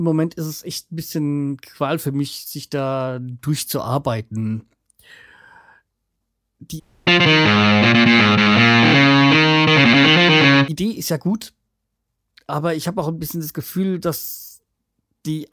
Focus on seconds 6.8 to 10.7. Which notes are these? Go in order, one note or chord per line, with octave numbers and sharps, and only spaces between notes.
F3
F3
D#3
G#2
A#2
A#2
A#2
G#2
G#2
A#2
D#3
C#3
D#3
D#3
C#3
A#2
C#3
D#3
F3
D#3
C#3